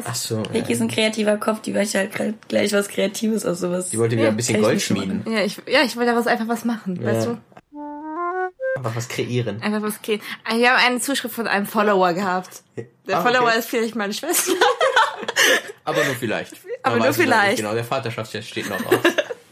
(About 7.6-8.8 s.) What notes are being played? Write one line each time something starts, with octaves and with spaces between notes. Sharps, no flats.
D4
D#4
F4
F#4
C5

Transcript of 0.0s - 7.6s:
Ach so. Vicky ist ein kreativer Kopf, die möchte halt gleich was Kreatives aus sowas. Die wollte wieder ein bisschen Gold schmieden. Ja, ich, ja, ich will daraus einfach was machen, weißt Ja, du?